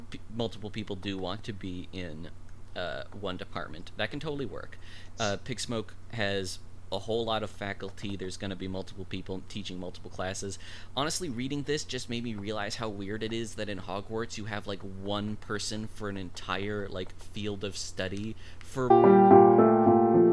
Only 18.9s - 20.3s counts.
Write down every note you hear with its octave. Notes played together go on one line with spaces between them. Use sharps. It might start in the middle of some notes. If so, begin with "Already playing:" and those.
Already playing: A#2 G4
G3
A#2 G4
A3
A#2
F3